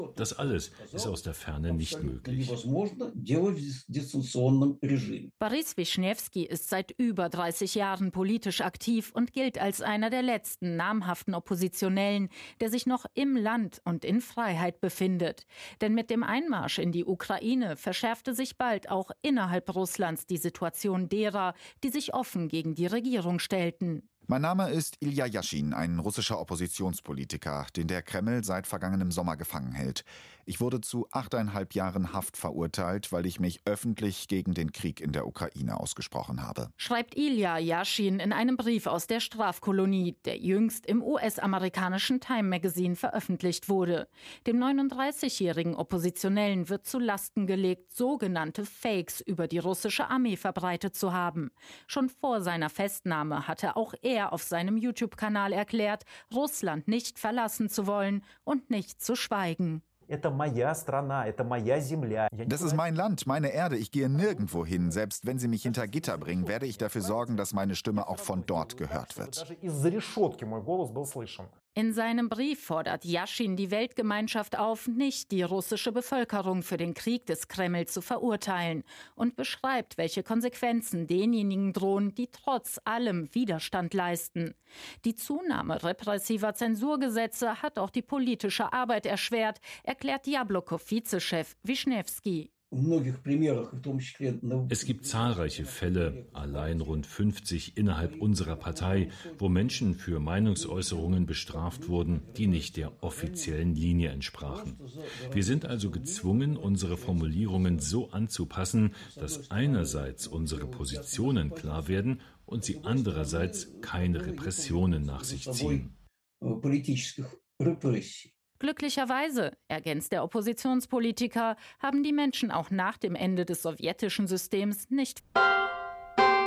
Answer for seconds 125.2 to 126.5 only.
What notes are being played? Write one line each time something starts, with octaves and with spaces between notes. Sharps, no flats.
G4 C5 F5
G4 C5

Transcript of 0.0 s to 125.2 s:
Das alles ist aus der Ferne nicht möglich. Boris Wischniewski ist seit über 30 Jahren politisch aktiv und gilt als einer der letzten namhaften Oppositionellen, der sich noch im Land und in Freiheit befindet. Denn mit dem Einmarsch in die Ukraine verschärfte sich bald auch innerhalb Russlands die Situation derer, die sich offen gegen die Regierung stellten. Mein Name ist Ilya Yashin, ein russischer Oppositionspolitiker, den der Kreml seit vergangenem Sommer gefangen hält. Ich wurde zu achteinhalb Jahren Haft verurteilt, weil ich mich öffentlich gegen den Krieg in der Ukraine ausgesprochen habe. Schreibt Ilya Yashin in einem Brief aus der Strafkolonie, der jüngst im US-amerikanischen Time Magazine veröffentlicht wurde. Dem 39-jährigen Oppositionellen wird zu Lasten gelegt, sogenannte Fakes über die russische Armee verbreitet zu haben. Schon vor seiner Festnahme hatte auch er er auf seinem YouTube-Kanal erklärt, Russland nicht verlassen zu wollen und nicht zu schweigen. Das ist mein Land, meine Erde. Ich gehe nirgendwo hin. Selbst wenn sie mich hinter Gitter bringen, werde ich dafür sorgen, dass meine Stimme auch von dort gehört wird. In seinem Brief fordert Jaschin die Weltgemeinschaft auf, nicht die russische Bevölkerung für den Krieg des Kreml zu verurteilen und beschreibt, welche Konsequenzen denjenigen drohen, die trotz allem Widerstand leisten. Die Zunahme repressiver Zensurgesetze hat auch die politische Arbeit erschwert, erklärt Jabloko-Vizechef Wischnewski. Es gibt zahlreiche Fälle, allein rund 50 innerhalb unserer Partei, wo Menschen für Meinungsäußerungen bestraft wurden, die nicht der offiziellen Linie entsprachen. Wir sind also gezwungen, unsere Formulierungen so anzupassen, dass einerseits unsere Positionen klar werden und sie andererseits keine Repressionen nach sich ziehen. Glücklicherweise, ergänzt der Oppositionspolitiker, haben die Menschen auch nach dem Ende des sowjetischen Systems nicht